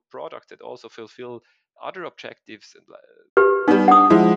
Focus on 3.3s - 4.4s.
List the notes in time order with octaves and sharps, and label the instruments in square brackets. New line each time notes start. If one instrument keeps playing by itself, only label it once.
[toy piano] G4 B4
[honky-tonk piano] G3 B3 [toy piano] D#4
[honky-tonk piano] D4 [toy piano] F#5 D#6
[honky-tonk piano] F3 G#3 E4